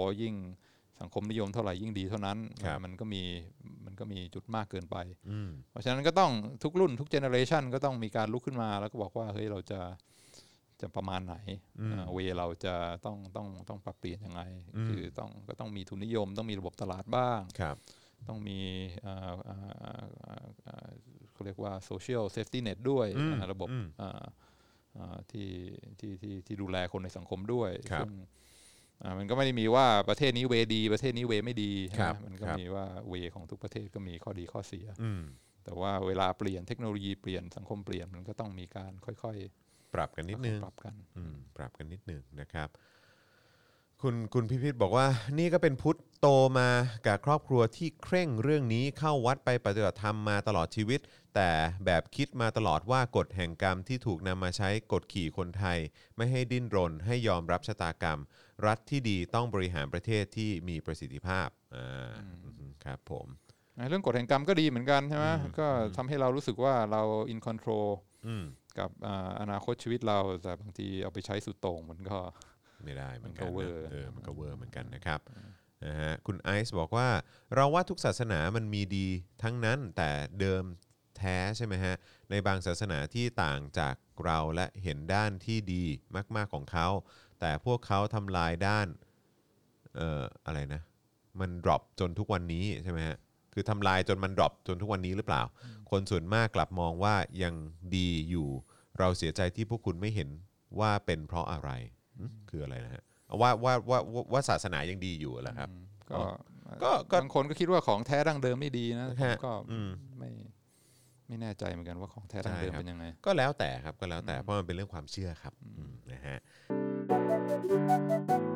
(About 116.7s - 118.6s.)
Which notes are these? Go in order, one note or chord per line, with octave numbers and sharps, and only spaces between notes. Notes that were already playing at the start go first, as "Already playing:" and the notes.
Already playing: C3 G3 D4 A4
B2 F#3 B3 D4 A4 F#5
E5
D5
F#4
D3 G3 D4 G4
F#5
E5
A2 E3 B3 F#4 B4 F#5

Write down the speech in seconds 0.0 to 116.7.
ยิ่งสังคมนิยมเท่าไหร่ยิ่งดีเท่านั้นครับมันก็มีมันก็มีจุดมากเกินไปอืมเพราะฉะนั้นก็ต้องทุกรุ่นทุกเจเนอเรชันก็ต้องมีการลุกขึ้นมา แล้วก็บอกว่าเฮ้ยเราจะจะประมาณไหนเวเราจะต้องต้องต้องปรับเปลี่ยนยังไงคือต้องก็ต้องมีทุนนิยม ต้องมีระบบตลาดบ้างครับต้องมีเอ่อเอ่อเอ่อเอ่อเอ่อ เขาเรียกว่า social safety net ด้วยอืมอ่าระบบอืมเอ่อ เอ่อที่ที่ที่ที่ดูแลคนในสังคมด้วยครับซึ่งอ่ามันก็ไม่ได้มีว่าประเทศนี้เวดี ประเทศนี้เวไม่ดีใช่ไหครัมบมันก็ครับมีว่าเวของทุกประเทศก็มีข้อดีข้อเสียอืมแต่ว่าเวลาเปลี่ยนเทคโนโลยีเปลี่ยนสังคมเปลี่ยนมันก็ต้องมีการค่อยปรับกันนิดๆนึงปรับกันอืมปรับกันนิดนึงนะครับคุณคุณพิพิธบอกว่านี่ก็เป็นพุทธโตมากับครอบครัวที่เคร่งเรื่องนี้เข้าวัดไปปฏิบัติธรรมมาตลอดชีวิตแต่แบบคิดมาตลอดว่ากฎแห่งกรรมที่ถูกนำมาใช้กดขี่คนไทยไม่ให้ดิ้นรน ให้ยอมรับชะตากรรมรัฐที่ดีต้องบริหารประเทศที่มีประสิทธิภาพอ่าครับผมเรื่องกฎแห่งกรรมก็ดีเหมือนกันใช่ไหมก็ทำให้เรารู้สึกว่าเรา in control อืมกับอ่าอนาคตชีวิตเราแต่บางทีเอาไปใช้สุดโต่งมันก็ไม่ได้เหมือนกันมันก็เวอร์นะเออมันก็เวอร์เหมือนกันนะครับนะฮะคุณไอซ์บอกว่าเราว่าทุกศาสนามันมีดีทั้งนั้นแต่เดิมแท้ใช่ไหมฮะในบางศาสนาที่ต่างจากเราและเห็นด้านที่ดีมากๆของเขาแต่พวกเขาทำลายด้านเอ่ออะไรนะ มัน drop จนทุกวันนี้ใช่ไหมฮะ คือทำลายจนมัน drop จนทุกวันนี้หรือเปล่า คนส่วนมากกลับมองว่ายังดีอยู่เราเสียใจที่พวกคุณไม่เห็นว่าเป็นเพราะอะไรหึคืออะไรนะฮะเอาว่าว่าว่าว่าว่าศาสนายังดีอยู่เหรอครับก็ก็ก็บางคนก็คิดว่าของแท้ดั้งเดิมไม่ดีนะผมฮะก็อืมไม่ไม่แน่ใจเหมือนกันว่าของแท้ดั้งเดิมใช่ครับเป็นยังไง ก็แล้วแต่ครับก็แล้วแต่เพราะมันเป็นเรื่องความเชื่อครับอืมนะฮะ